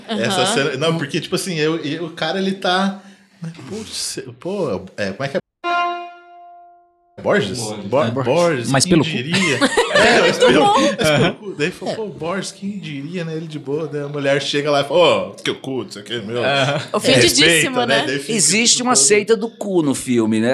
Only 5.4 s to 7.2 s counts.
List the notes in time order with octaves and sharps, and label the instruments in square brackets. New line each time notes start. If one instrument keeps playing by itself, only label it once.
[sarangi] F4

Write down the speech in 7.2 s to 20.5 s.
Borges? Bo- Borges, Mas quem pelo diria? É, mas pelo, mas. Daí falou, pô, Borges, quem diria, né? Ele de boa. Daí a mulher chega lá e fala, ó, que o cu, isso aqui é meu. Ofendidíssimo, Respeita, né? Fica Existe tudo uma seita do cu no filme, né?